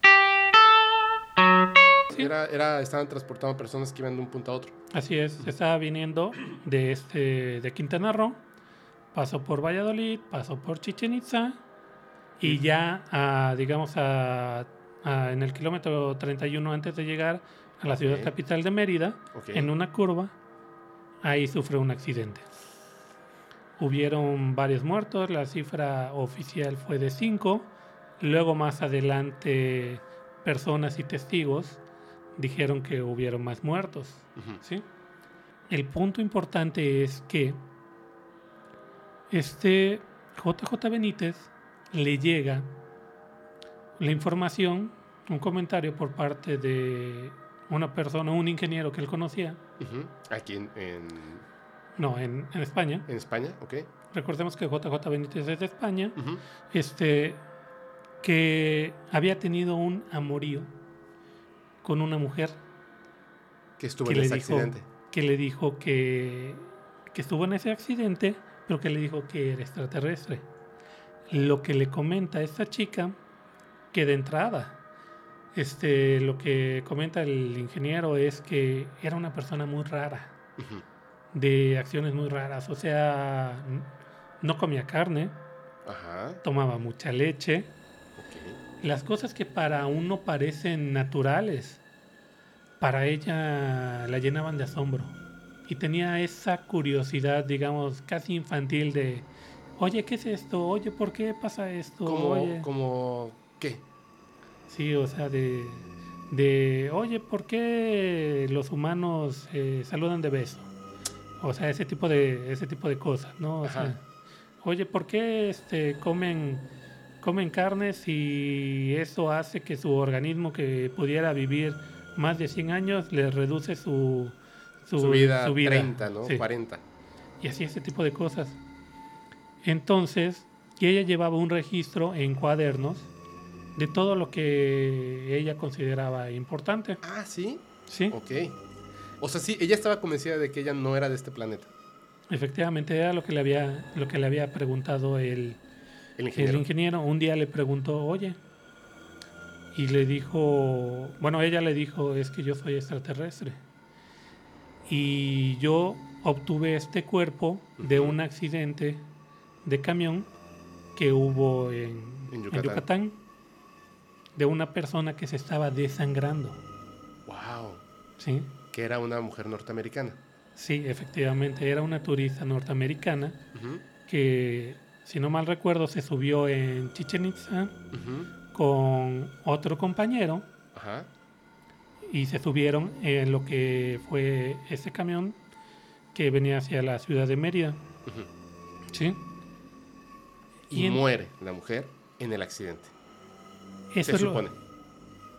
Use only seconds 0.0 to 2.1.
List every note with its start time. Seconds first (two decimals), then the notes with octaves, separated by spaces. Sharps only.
0.04 G4
0.54 A4
1.38 F#3
1.76 C#5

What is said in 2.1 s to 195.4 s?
sí. Era, era, estaban transportando personas que iban de un punto a otro. Así es, estaba viniendo de, este, de Quintana Roo, pasó por Valladolid, pasó por Chichen Itza y ya, a, digamos, a, a- en el kilómetro 31 antes de llegar a la ciudad capital de Mérida, en una curva, ahí sufrió un accidente. Hubieron varios muertos, la cifra oficial fue de 5, luego más adelante personas y testigos dijeron que hubieron más muertos. ¿sí? El punto importante es que este JJ Benítez le llega la información, un comentario por parte de una persona, un ingeniero que él conocía, Ujú. Aquí en, en, no, en, en España. en España, ok. Recordemos que JJ Benítez es de España, este, que había tenido un amorío con una mujer Que estuvo que en ese dijo accidente. que le dijo que, que estuvo en ese accidente, pero que le dijo que era extraterrestre. Lo que le comenta esta chica, que de entrada, este, lo que comenta el ingeniero es que era una persona muy rara, de acciones muy raras, o sea, no comía carne, Ajá. tomaba mucha leche, las cosas que para uno parecen naturales, para ella la llenaban de asombro. Y tenía esa curiosidad, digamos, casi infantil de, oye, ¿qué es esto? Oye, ¿por qué pasa esto? Oye, como, ¿qué? Sí, o sea, de, de, oye, ¿por qué los humanos eh, saludan de beso? O sea, ese tipo de, ese tipo de cosas, ¿no? O sea, oye, ¿por qué este, comen, comen carnes y eso hace que su organismo que pudiera vivir más de 100 años le reduce su, Su, vida, su vida? 30, ¿no? Sí. 40. Y así ese tipo de cosas. Entonces, ella llevaba un registro en cuadernos de todo lo que ella consideraba importante. Ah, ¿sí? Sí, Ok. O sea, sí, ella estaba convencida de que ella no era de este planeta. efectivamente era lo que le había, lo que le había preguntado el, El el ingeniero. ingeniero. Un día le preguntó, oye, y le dijo, bueno, ella le dijo, es que yo soy extraterrestre. Y yo obtuve este cuerpo de un accidente de camión que hubo en, En en Yucatán. De una persona que se estaba desangrando. Wow. ¿sí? Que era una mujer norteamericana. sí, efectivamente, era una turista norteamericana que, si no mal recuerdo, se subió en Chichen Itza con otro compañero Ajá. y se subieron en lo que fue ese camión que venía hacia la ciudad de Mérida. ¿Sí? Y, Y en- muere la mujer en el accidente. Eso se es lo- supone.